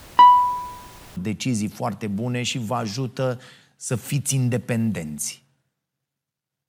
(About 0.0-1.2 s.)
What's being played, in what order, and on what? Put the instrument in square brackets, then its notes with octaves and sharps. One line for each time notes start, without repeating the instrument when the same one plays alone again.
[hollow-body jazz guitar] B5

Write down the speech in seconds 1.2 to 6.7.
decizii foarte bune și vă ajută să fiți independenți.